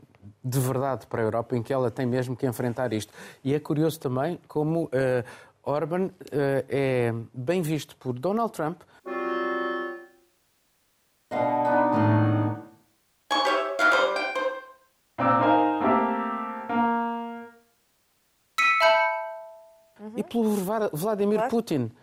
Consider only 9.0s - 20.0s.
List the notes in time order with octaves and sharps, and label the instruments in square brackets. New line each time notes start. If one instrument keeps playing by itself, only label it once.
[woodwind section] F#3 G3 C4 F4 F#4
[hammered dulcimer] B2 D3 B3 [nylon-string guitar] D#5 F5
[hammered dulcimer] B3 D4 D#4
[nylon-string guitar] A2 D#3 G#3 [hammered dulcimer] A3 F#4
[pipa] G#5 C#6
G4 C#5 E5
E3 F#3 F5
G3 C5
G5
C5
[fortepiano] A#2 C4 D6 E6
D#4 A#4 C5 F5 G#5
A3 A#3 C4 G4 E5
A#3
[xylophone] E6 B6 C#7 D#7
E5 A5 B5 G6 C#7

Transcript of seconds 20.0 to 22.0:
e pelo Vla- Vladimir Claro. Putin.